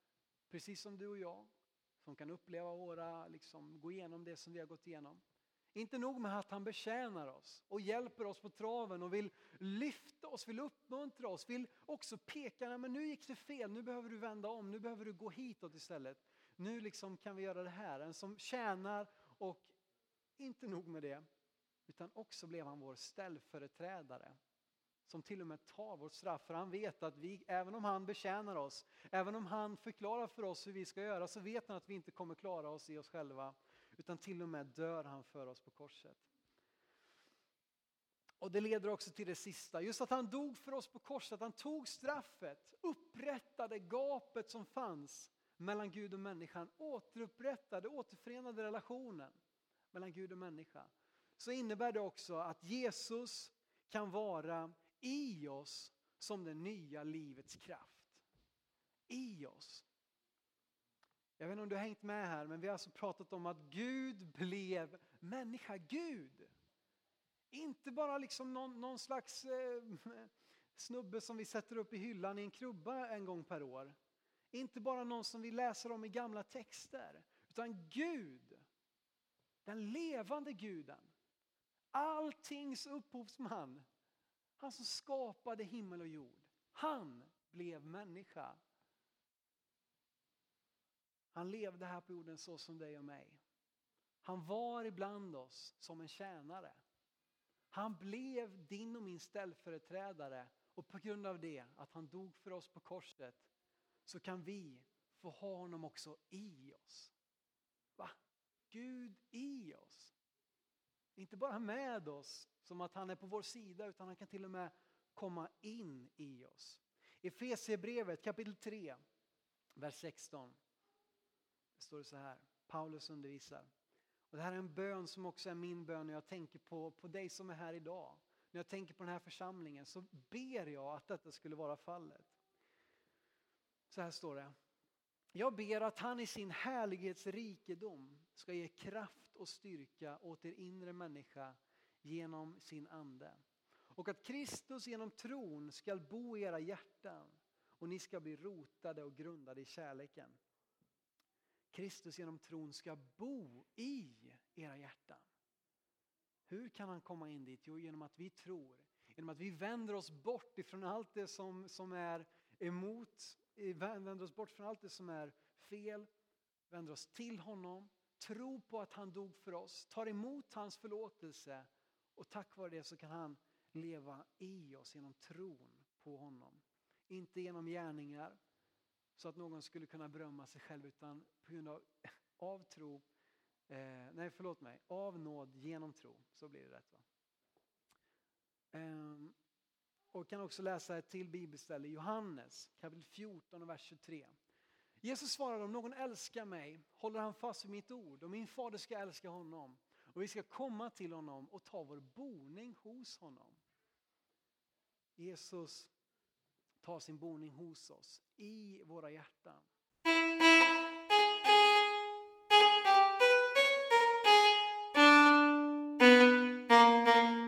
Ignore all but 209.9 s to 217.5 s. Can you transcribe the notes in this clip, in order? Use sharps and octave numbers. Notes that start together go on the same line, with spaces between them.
E4
E4
G#4
G#4
G#4
G4
B4
C#5
A#4
G#4
D4
B3
A#3
A#3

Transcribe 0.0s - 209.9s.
precis som du och jag, som kan uppleva våra, liksom, gå igenom det som vi har gått igenom. Inte nog med att han betjänar oss och hjälper oss på traven och vill lyfta oss, vill uppmuntra oss, vill också peka, men nu gick det fel, nu behöver du vända om, nu behöver du gå hitåt istället. Nu liksom kan vi göra det här. En som tjänar och inte nog med det, utan också blev han vår ställföreträdare som till och med tar vårt straff. För han vet att vi, även om han betjänar oss, även om han förklarar för oss hur vi ska göra, så vet han att vi inte kommer klara oss i oss själva. Utan till och med dör han för oss på korset. Och det leder också till det sista, just att han dog för oss på korset, Att han tog straffet, upprättade gapet som fanns mellan Gud och människan, återupprättade, återförenade relationen mellan Gud och människa. Så innebär det också att Jesus kan vara i oss som det nya livets kraft. I oss. Jag vet inte om du har hängt med här, men vi har alltså pratat om att Gud blev människa, Gud. Inte bara liksom någon, någon slags eh, snubbe som vi sätter upp i hyllan i en krubba en gång per år. Inte bara någon som vi läser om i gamla texter, utan Gud. Den levande guden. Alltings upphovsman. Han som skapade himmel och jord. Han blev människa. Han levde här på jorden så som dig och mig. Han var ibland oss som en tjänare. Han blev din och min ställföreträdare och på grund av det, att han dog för oss på korset, så kan vi få ha honom också i oss. Va? Gud i oss. Inte bara med oss, som att han är på vår sida, utan han kan till och med komma in i oss. I Efesierbrevet kapitel 3, vers 16. Det står det så här, Paulus undervisar. Och det här är en bön som också är min bön när jag tänker på, på dig som är här idag. När jag tänker på den här församlingen så ber jag att detta skulle vara fallet. Så här står det. Jag ber att han i sin härlighetsrikedom ska ge kraft och styrka åt er inre människa genom sin ande. Och att Kristus genom tron ska bo i era hjärtan och ni ska bli rotade och grundade i kärleken. Kristus genom tron ska bo i era hjärtan. Hur kan han komma in dit? Jo, genom att vi tror. Genom att vi vänder oss bort ifrån allt det som, som är emot, vänder oss bort från allt det som är fel, vänder oss till honom, tror på att han dog för oss, tar emot hans förlåtelse och tack vare det så kan han leva i oss genom tron på honom. Inte genom gärningar så att någon skulle kunna berömma sig själv utan på grund av, av tro, eh, nej förlåt mig, av nåd genom tro. Så blir det rätt va? Eh, och kan också läsa ett till bibelställe, Johannes kapitel 14 och vers 23. Jesus svarade om någon älskar mig håller han fast vid mitt ord och min fader ska älska honom och vi ska komma till honom och ta vår boning hos honom. Jesus tar sin boning hos oss, i våra hjärtan